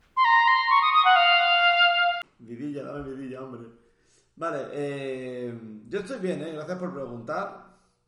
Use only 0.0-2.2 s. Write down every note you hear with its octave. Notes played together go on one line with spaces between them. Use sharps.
C6
A#5
C6
C#6
D#6
D#6
F#5
F5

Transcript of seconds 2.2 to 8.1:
Vidilla, dame vidilla, hombre. Vale, eh, yo estoy bien, ¿eh? Gracias por preguntar.